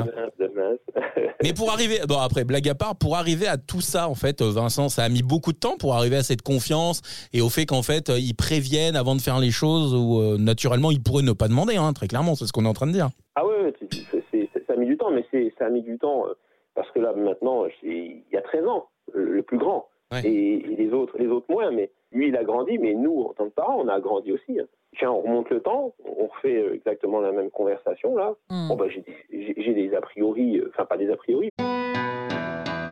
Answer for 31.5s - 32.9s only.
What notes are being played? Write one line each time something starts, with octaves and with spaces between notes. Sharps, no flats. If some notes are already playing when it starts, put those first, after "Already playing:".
B3
B2
E2
E2